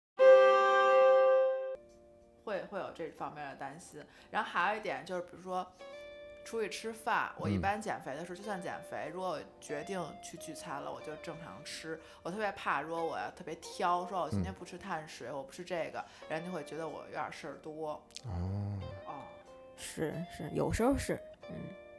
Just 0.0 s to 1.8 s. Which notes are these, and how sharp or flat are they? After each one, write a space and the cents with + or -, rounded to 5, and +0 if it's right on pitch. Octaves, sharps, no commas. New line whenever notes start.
G4 +0 C5 +10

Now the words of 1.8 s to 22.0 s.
会会有这方面的担心。然后还有一点就是，比如说出去吃饭，我一嗯般减肥的时候，就算减肥，如果我决定去聚餐了，我就正常吃。我特别怕，如果我要特别挑，说我今天不吃碳水，我不吃这个，人就会觉得我有点事儿多。哦，哦，是是，有时候是，嗯。